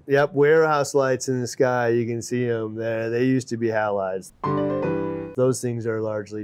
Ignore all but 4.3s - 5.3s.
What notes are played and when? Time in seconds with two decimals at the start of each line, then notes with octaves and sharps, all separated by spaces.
4.44 G2 D3 G3 C6
4.57 D5
4.70 C5
4.82 G2 E3 G3 B4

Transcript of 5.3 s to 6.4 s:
Those things are largely